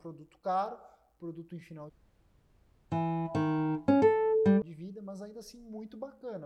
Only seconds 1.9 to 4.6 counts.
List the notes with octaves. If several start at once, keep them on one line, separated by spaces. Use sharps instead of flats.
E3
D#3
C#4
A4
G3